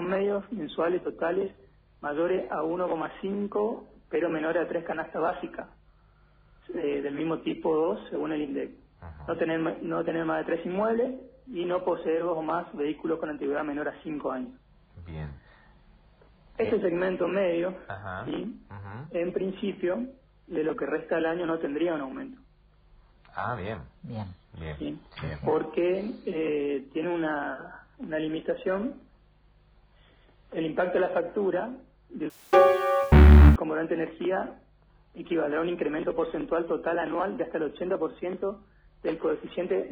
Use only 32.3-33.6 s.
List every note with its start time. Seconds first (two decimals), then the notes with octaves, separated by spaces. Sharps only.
32.53 F#4 G4 C#5
33.12 D2 F#3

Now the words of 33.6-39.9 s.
componente energía equivaldrá a un incremento porcentual total anual de hasta el 80% del coeficiente